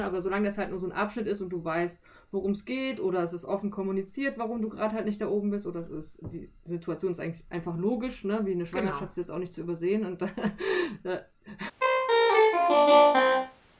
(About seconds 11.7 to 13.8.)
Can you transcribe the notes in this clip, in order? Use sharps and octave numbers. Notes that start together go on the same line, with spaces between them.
C5
A#4
G4
A4
F4
D4
D4
C4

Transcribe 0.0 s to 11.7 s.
ne? Aber solange das halt nur so ein Abschnitt ist und du weißt, worum es geht oder es ist offen kommuniziert, warum du gerade halt nicht da oben bist oder es ist die Situation ist eigentlich einfach logisch, ne? Wie eine Schwangerschaft genau. ist jetzt auch nicht zu übersehen und